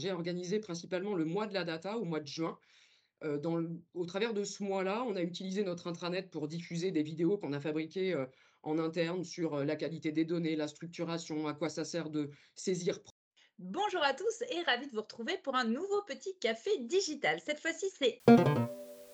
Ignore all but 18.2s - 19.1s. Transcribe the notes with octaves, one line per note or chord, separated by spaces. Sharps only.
A#3
F3
D3
A#2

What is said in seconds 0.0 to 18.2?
j'ai organisé principalement le mois de la data au mois de juin. Au travers de ce mois-là, on a utilisé notre intranet pour diffuser des vidéos qu'on a fabriquées, en interne sur, la qualité des données, la structuration, à quoi ça sert de saisir Bonjour à tous et ravi de vous retrouver pour un nouveau petit café digital. Cette fois-ci, c'est